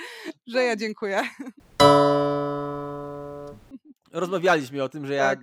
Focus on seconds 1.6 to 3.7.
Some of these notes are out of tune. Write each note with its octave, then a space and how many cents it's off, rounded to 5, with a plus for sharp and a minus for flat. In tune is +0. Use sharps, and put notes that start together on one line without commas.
D3 -35 E5 +0 B5 +0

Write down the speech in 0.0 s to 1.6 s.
że ja dziękuję.